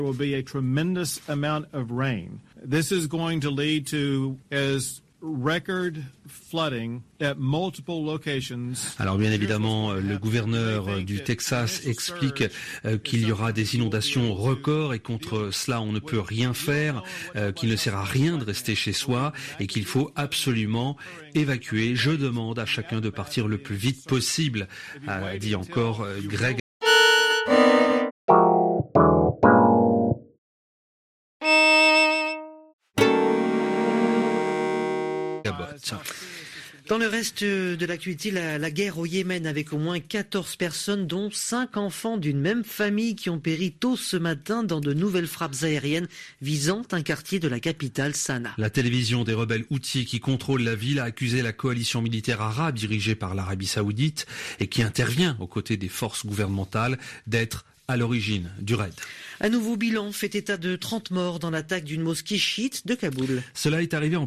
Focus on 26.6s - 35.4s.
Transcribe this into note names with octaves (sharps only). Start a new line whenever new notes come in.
A4 A#4 F#6
B3 C4 D#4 A#4 B4 D5
F3 G#3 F#4 G4 A#4 E5
E2 D3 E3 F#3 G#3 B3
G2 A#2 G#3 A#3 C#4 B4
D#4 E7
D#3 G3 A3 A#3 C#4 F#4 A4